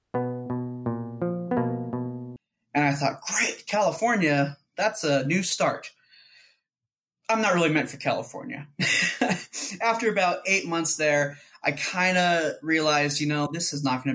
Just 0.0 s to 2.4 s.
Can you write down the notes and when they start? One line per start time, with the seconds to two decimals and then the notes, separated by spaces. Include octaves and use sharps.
0.14 B2 B3
0.50 B2
0.86 A#2
1.22 F3
1.51 B3
1.57 B2 A#3
1.93 B2